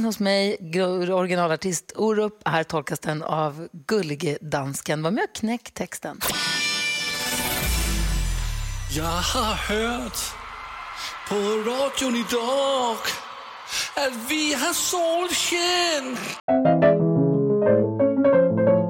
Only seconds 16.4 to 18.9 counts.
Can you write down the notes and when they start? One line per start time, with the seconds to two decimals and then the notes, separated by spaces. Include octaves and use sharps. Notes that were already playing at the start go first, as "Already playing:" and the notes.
16.48 C4 E5 F#5
16.65 E3 D#5 F5
16.82 G#3 D5 E5
16.99 E3
17.16 C#3
17.33 G#3
17.49 G#3
17.62 D#5
17.66 A2 C5 D5
17.83 A3
17.99 C#4 C#5
18.16 C#4
18.24 C#5
18.33 F3 C5
18.50 A2
18.57 C5
18.66 F3 C#5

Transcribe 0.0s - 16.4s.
hos mig, originalartist Orup. Här tolkas den av Gullige Dansken. Var med och knäck texten. Jeg har hørt på radioen i dag, at vi har solskin